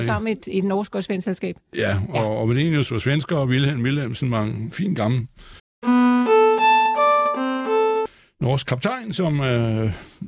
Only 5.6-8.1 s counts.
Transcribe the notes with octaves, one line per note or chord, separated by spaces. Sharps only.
B3
A4
A5
D5
C4
A4